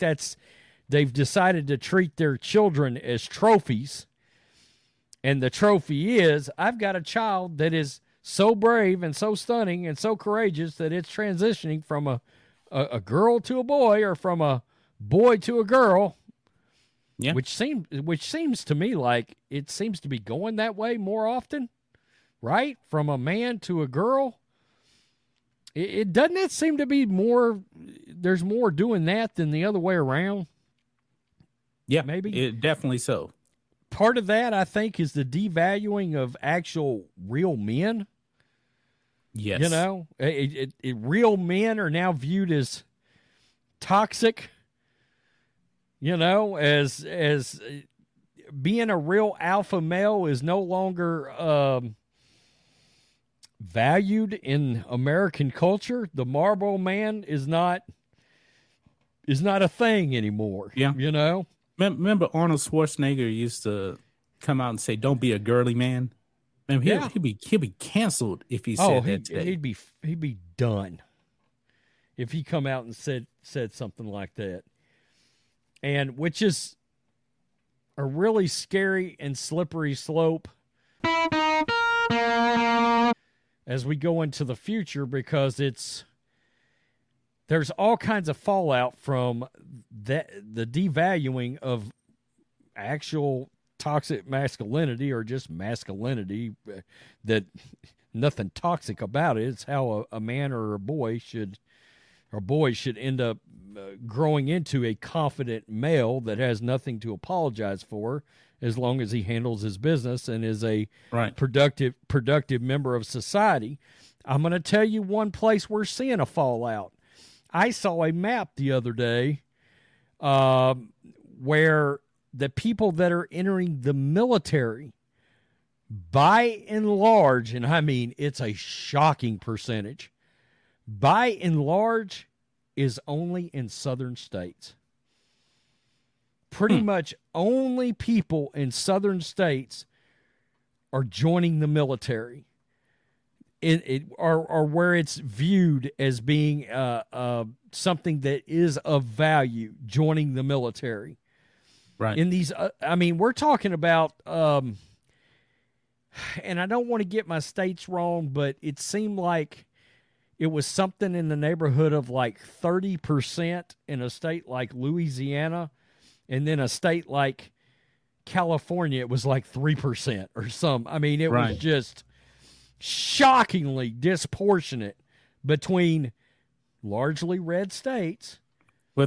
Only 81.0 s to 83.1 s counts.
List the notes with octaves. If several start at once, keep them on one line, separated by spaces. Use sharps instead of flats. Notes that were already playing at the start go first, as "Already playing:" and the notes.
E4
D#4
A#4
A#3
A#3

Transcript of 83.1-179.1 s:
as we go into the future because it's there's all kinds of fallout from that the devaluing of actual toxic masculinity or just masculinity uh, that nothing toxic about it. It's how a, a man or a boy should or boys should end up uh, growing into a confident male that has nothing to apologize for as long as he handles his business and is a right. productive productive member of society. I'm going to tell you one place we're seeing a fallout. I saw a map the other day uh, where the people that are entering the military, by and large, and I mean it's a shocking percentage, by and large, is only in southern states. Pretty hmm. much only people in southern states are joining the military. It, it or, or where it's viewed as being uh, uh, something that is of value, joining the military. Right. In these, uh, I mean, we're talking about, um, and I don't want to get my states wrong, but it seemed like it was something in the neighborhood of like 30% in a state like Louisiana. And then a state like California, it was like 3% or some. I mean, it right. was just shockingly disproportionate between largely red states. Well,